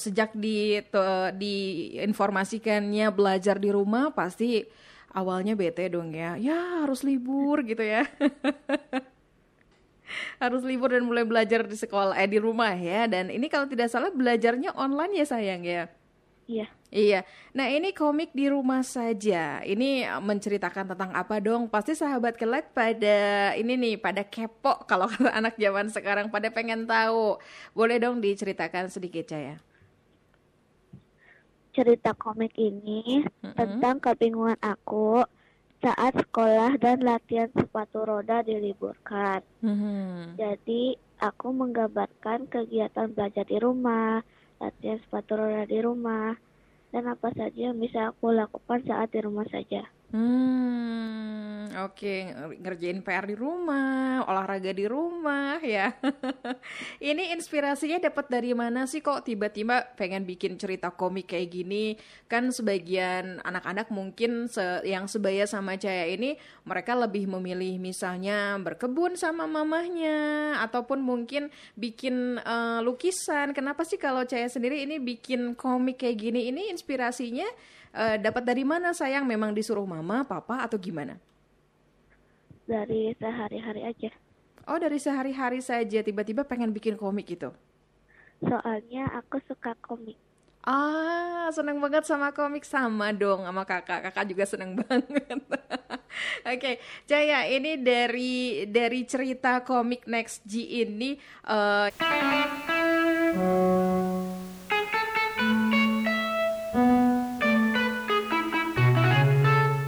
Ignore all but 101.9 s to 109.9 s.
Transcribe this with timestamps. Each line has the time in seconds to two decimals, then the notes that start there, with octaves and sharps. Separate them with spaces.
102.01 E4
102.11 D4
102.21 C#4
102.31 D4
102.69 E4
103.36 F#3
104.71 G#4
104.94 A4
105.16 A4
105.39 A3 B4
105.73 C#5
106.06 E5
106.74 B3
107.41 A3 D5
107.75 B4
108.10 G#4
108.32 E4
108.54 E4
108.77 B2 F#4
108.97 E4
109.04 F#4
109.10 C#3 G#4
109.44 A4